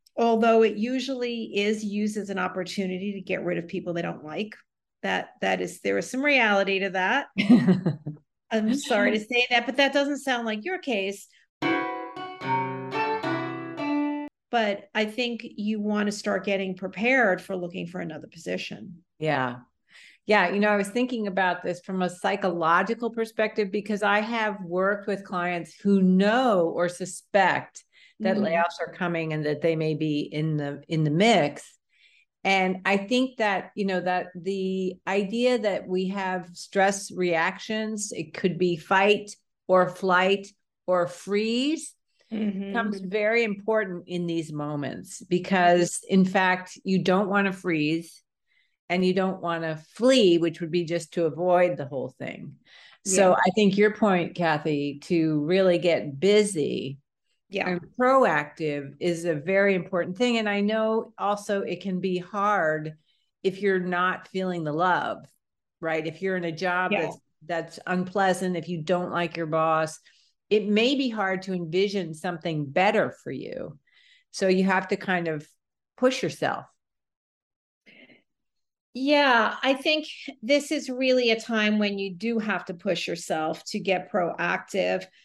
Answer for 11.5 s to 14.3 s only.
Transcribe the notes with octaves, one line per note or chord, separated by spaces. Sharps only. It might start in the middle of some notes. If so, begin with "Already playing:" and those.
E4 F#4 B4 C5 F#5
F#4
C3 F#3
G2 G3 F#4 G4 A4 A5
C3 E3 E4 F#4
D4 E5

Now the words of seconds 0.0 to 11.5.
although it usually is used as an opportunity to get rid of people they don't like. That that is there is some reality to that. I'm sorry to say that, but that doesn't sound like your case